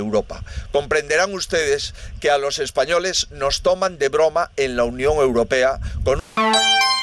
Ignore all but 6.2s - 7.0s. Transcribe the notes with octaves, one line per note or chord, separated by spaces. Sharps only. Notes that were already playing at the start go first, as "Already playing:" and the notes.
A3
G5
C6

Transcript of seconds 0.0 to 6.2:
Europa. Comprenderán ustedes que a los españoles nos toman de broma en la Unión Europea con